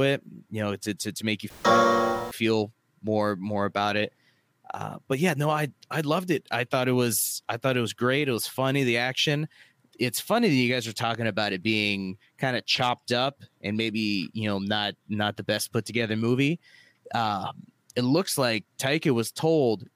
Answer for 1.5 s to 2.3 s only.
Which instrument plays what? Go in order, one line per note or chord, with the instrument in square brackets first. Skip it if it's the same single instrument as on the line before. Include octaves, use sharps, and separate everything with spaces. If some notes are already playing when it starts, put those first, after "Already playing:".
[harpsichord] G2 A#2 F#3 G3 A#3